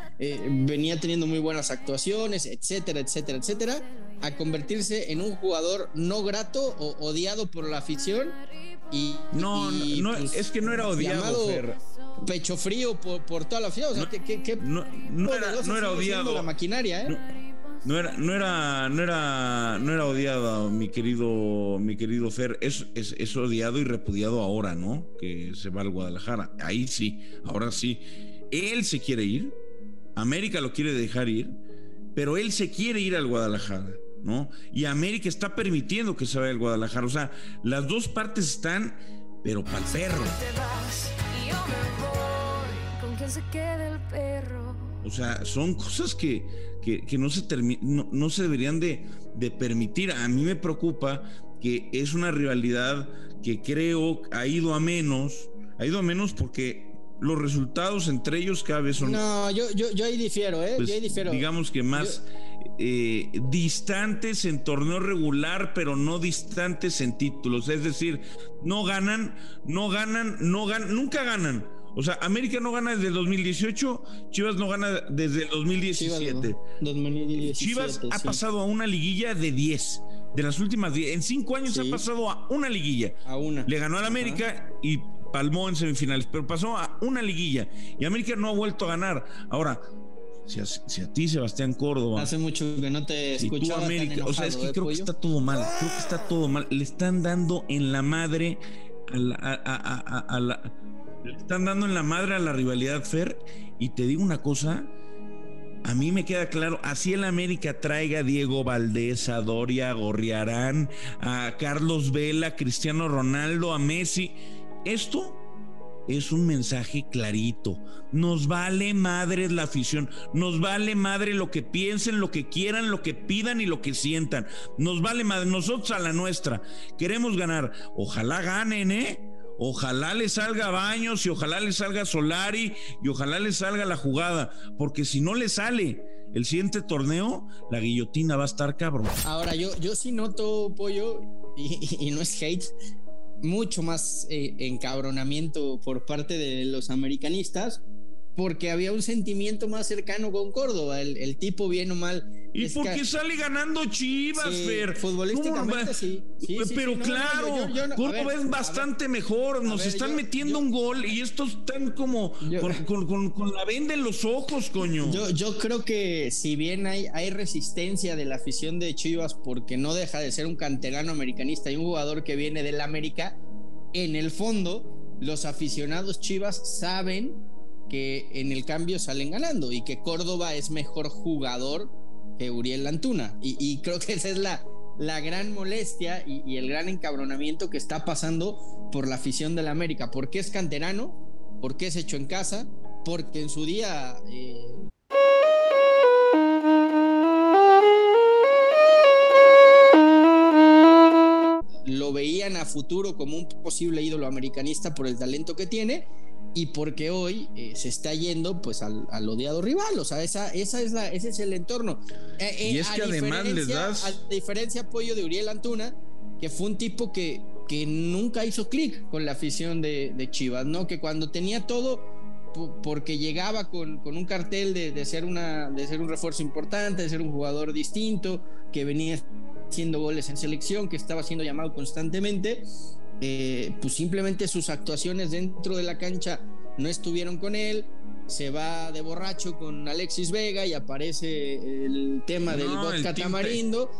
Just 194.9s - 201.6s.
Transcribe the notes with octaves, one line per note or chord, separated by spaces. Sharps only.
C#5
D#5
C#5
B4
D#4
D#4
D#4
E4
G4
G#4
A#4
C#5
D#5
C#5
C#5
D#4
E4
D#4
E4
E4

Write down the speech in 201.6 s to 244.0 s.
lo veían a futuro como un posible ídolo americanista por el talento que tiene y porque hoy eh, se está yendo pues al, odiado rival, o sea, esa, esa es la, ese es el entorno. Eh, y es que además les das... A diferencia apoyo de Uriel Antuna, que fue un tipo que, que nunca hizo clic con la afición de, de Chivas, ¿no? Que cuando tenía todo porque llegaba con, un cartel de, ser una, de ser un refuerzo importante, de ser un jugador distinto, que venía haciendo goles en selección, que estaba siendo llamado constantemente, eh, pues simplemente sus actuaciones dentro de la cancha no estuvieron con él, se va de borracho con Alexis Vega y aparece el tema del vodka tamarindo.